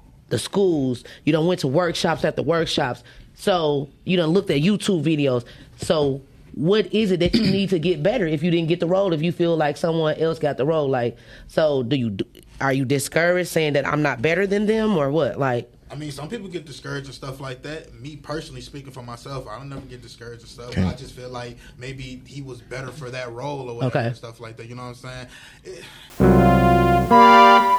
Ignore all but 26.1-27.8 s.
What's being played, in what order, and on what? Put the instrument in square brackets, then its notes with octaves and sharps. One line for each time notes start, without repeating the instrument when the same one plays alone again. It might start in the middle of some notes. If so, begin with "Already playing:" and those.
[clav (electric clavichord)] C2 F#3 [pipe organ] F4
[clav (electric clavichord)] A#3 [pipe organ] G4 D5 F5 [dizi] B5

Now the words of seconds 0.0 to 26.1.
the schools, you done went to workshops at the workshops. So you done looked at YouTube videos. So what is it that you need to get better if you didn't get the role? If you feel like someone else got the role, like so, do you are you discouraged saying that I'm not better than them or what? Like, I mean, some people get discouraged and stuff like that. Me personally, speaking for myself, I don't never get discouraged and stuff. Okay. I just feel like maybe he was better for that role or whatever Okay. and stuff like that. You know what I'm saying? It,